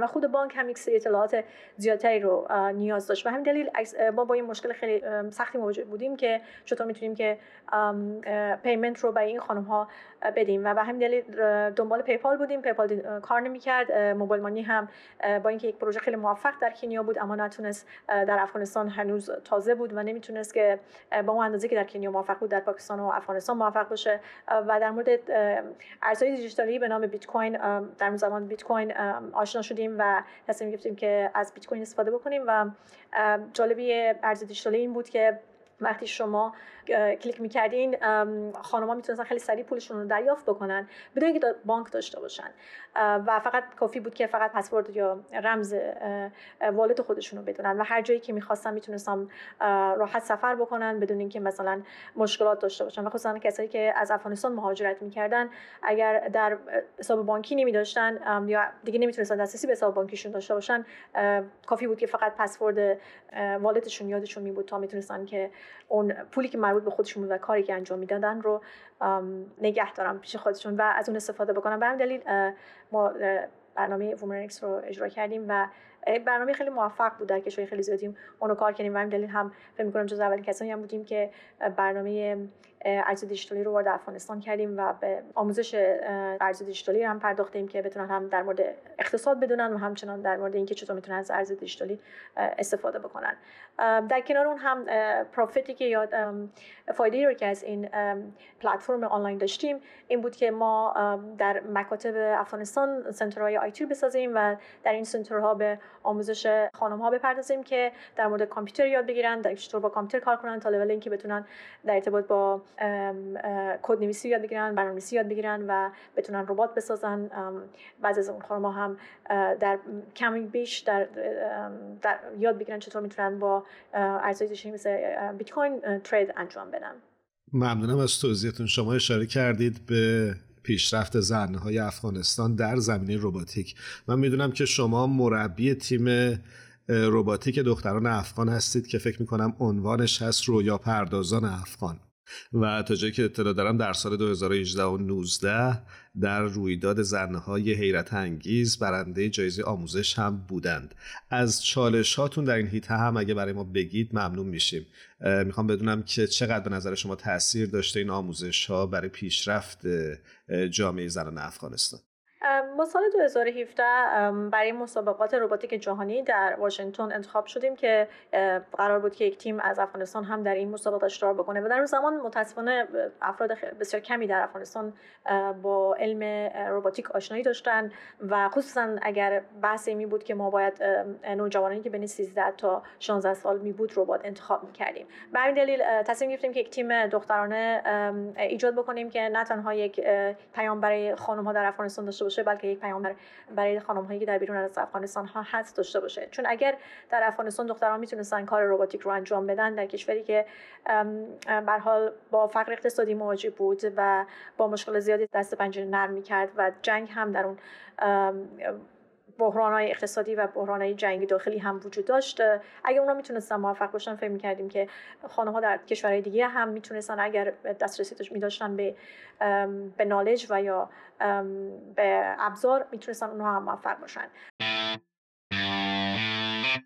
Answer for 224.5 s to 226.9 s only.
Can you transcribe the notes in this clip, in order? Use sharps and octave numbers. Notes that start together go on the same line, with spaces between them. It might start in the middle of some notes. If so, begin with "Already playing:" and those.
A2
G2
A2
C3